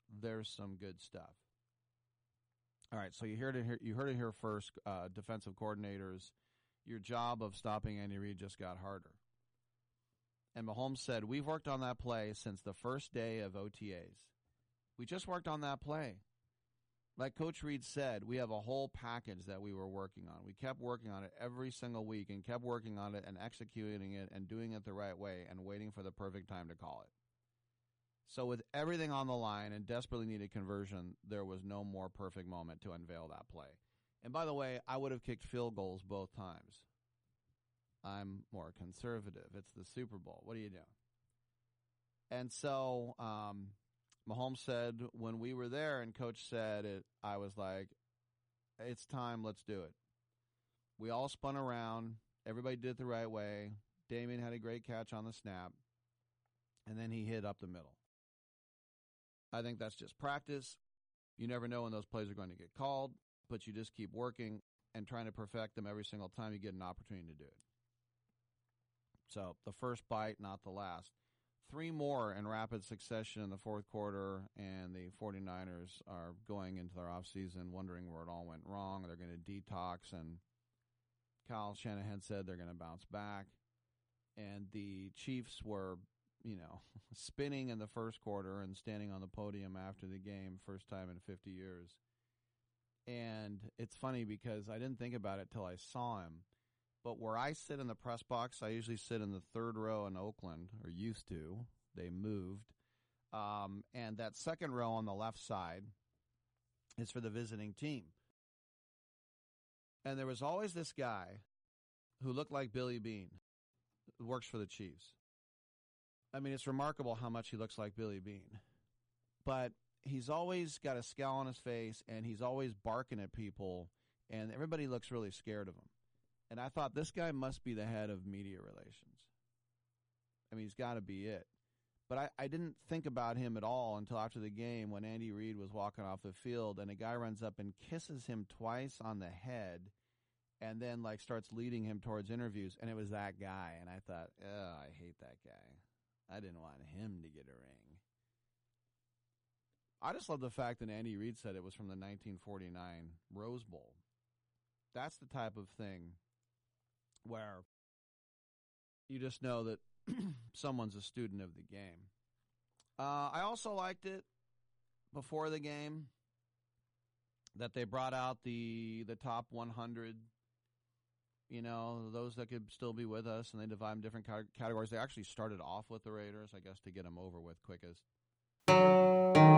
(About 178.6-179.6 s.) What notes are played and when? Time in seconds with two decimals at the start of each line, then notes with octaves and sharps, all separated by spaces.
178.68 F#3
179.35 D#3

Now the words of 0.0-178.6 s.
There's some good stuff. All right, so you heard it here. You heard it here first. Uh, defensive coordinators, your job of stopping Andy Reid just got harder. And Mahomes said, "We've worked on that play since the first day of OTAs. We just worked on that play. Like Coach Reid said, we have a whole package that we were working on. We kept working on it every single week and kept working on it and executing it and doing it the right way and waiting for the perfect time to call it." So, with everything on the line and desperately needed conversion, there was no more perfect moment to unveil that play. And by the way, I would have kicked field goals both times. I'm more conservative. It's the Super Bowl. What are you doing? And so, um, Mahomes said when we were there and coach said it, I was like, it's time, let's do it. We all spun around. Everybody did it the right way. Damien had a great catch on the snap. And then he hit up the middle. I think that's just practice. You never know when those plays are going to get called, but you just keep working and trying to perfect them every single time you get an opportunity to do it. So the first bite, not the last. Three more in rapid succession in the fourth quarter, and the 49ers are going into their offseason wondering where it all went wrong. They're going to detox, and Kyle Shanahan said they're going to bounce back. And the Chiefs were you know, spinning in the first quarter and standing on the podium after the game, first time in 50 years. And it's funny because I didn't think about it till I saw him. But where I sit in the press box, I usually sit in the third row in Oakland, or used to. They moved. Um, and that second row on the left side is for the visiting team. And there was always this guy who looked like Billy Beane, works for the Chiefs. I mean, it's remarkable how much he looks like Billy Beane. But he's always got a scowl on his face and he's always barking at people, and everybody looks really scared of him. And I thought this guy must be the head of media relations. I mean, he's got to be it. But I, I didn't think about him at all until after the game when Andy Reid was walking off the field and a guy runs up and kisses him twice on the head and then like starts leading him towards interviews and it was that guy and I thought, "Oh, I hate that guy." I didn't want him to get a ring. I just love the fact that Andy Reid said it was from the 1949 Rose Bowl. That's the type of thing where you just know that someone's a student of the game. Uh, I also liked it before the game that they brought out the the top 100 you know, those that could still be with us, and they divide them different categories. They actually started off with the Raiders, I guess, to get them over with quickest.